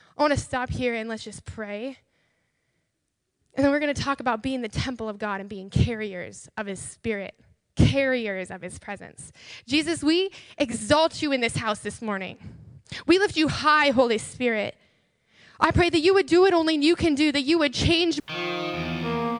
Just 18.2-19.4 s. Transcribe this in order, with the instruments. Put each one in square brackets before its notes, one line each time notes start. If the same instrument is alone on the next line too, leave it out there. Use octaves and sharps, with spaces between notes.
[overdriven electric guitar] D#3 [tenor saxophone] F3
[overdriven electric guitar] E2
[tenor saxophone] A#3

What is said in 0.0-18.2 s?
I want to stop here and let's just pray. And then we're going to talk about being the temple of God and being carriers of his spirit, carriers of his presence. Jesus, we exalt you in this house this morning. We lift you high, Holy Spirit. I pray that you would do what only you can do, that you would change